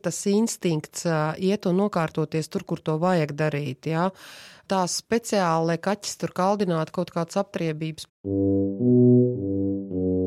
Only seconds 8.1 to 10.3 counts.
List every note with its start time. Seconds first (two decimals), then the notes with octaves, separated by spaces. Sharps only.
8.25 G2
8.80 B2
9.35 G2
9.91 F#2